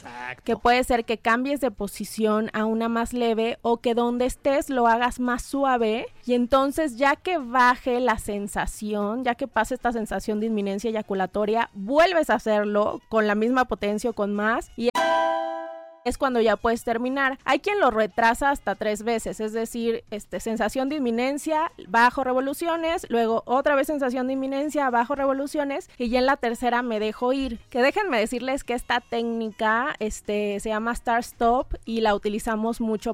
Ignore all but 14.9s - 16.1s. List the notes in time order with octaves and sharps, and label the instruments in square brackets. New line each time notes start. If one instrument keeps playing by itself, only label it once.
[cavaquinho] E4 F4 G5 B5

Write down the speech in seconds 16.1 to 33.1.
es cuando ya puedes terminar. Hay quien lo retrasa hasta tres veces, es decir, este, sensación de inminencia, bajo revoluciones, luego otra vez sensación de inminencia, bajo revoluciones y ya en la tercera me dejo ir. Que déjenme decirles que esta técnica este, se llama Start Stop y la utilizamos mucho